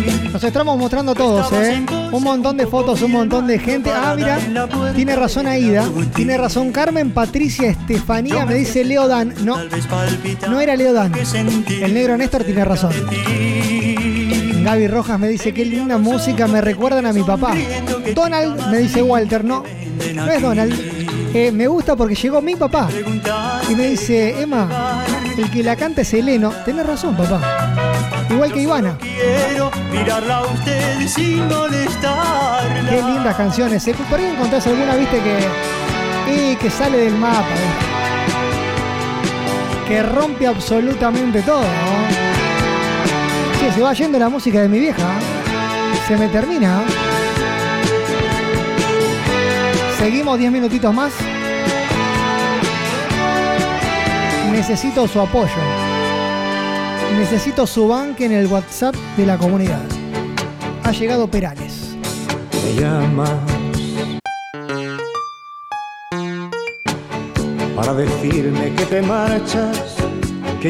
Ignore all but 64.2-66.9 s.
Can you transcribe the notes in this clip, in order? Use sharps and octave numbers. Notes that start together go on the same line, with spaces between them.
G5
D3
C#3
A#4
D6
G#5
F3
A#4
D7